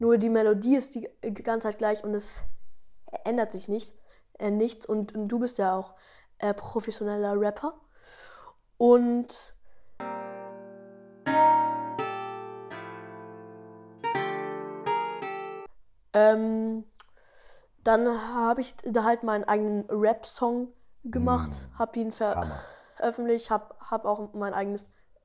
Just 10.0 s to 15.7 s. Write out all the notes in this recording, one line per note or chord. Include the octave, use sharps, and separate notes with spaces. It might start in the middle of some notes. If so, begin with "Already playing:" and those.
Already playing: A#2 G3 A#3 C4
A#2 G3 C#4 D#4
G4 A4
A2 F3 A3
A#4
D3 F3 A3 G4 A4
G#4 A#4
G4 A4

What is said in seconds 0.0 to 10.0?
Nur die Melodie ist die ganze Zeit gleich und es ändert sich nichts. Äh, nichts. Und, und du bist ja auch äh, professioneller Rapper. Und